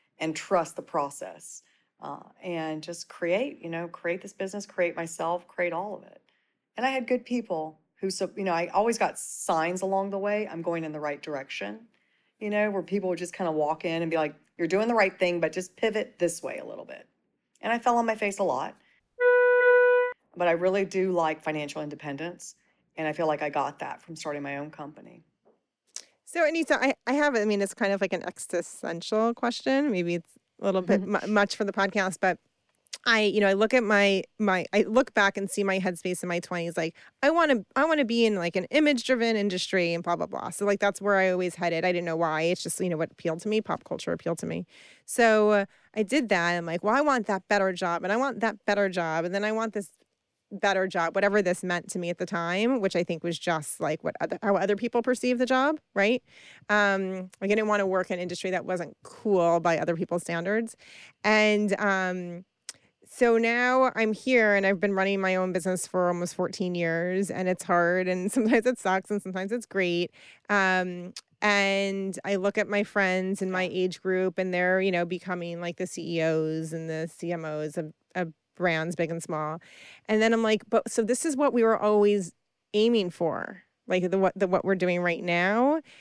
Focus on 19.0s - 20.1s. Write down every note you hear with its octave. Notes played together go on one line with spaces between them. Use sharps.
B4
B4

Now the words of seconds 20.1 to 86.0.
but I really do like financial independence. And I feel like I got that from starting my own company. So, Anisa, I, I have, I mean, it's kind of like an existential question. Maybe it's a little bit m- much for the podcast, but I, you know, I look at my my I look back and see my headspace in my 20s like I want to I want to be in like an image driven industry and blah blah blah. So like that's where I always headed. I didn't know why. It's just, you know, what appealed to me, pop culture appealed to me. So uh, I did that. I'm like, well, I want that better job and I want that better job and then I want this better job, whatever this meant to me at the time, which I think was just like what other, how other people perceive the job, right? Um, like I didn't want to work in an industry that wasn't cool by other people's standards, and um, so now I'm here and I've been running my own business for almost 14 years, and it's hard, and sometimes it sucks, and sometimes it's great. Um, and I look at my friends in my age group, and they're you know becoming like the CEOs and the CMOs of, of brands, big and small. And then I'm like, but so this is what we were always aiming for, like the what the what we're doing right now.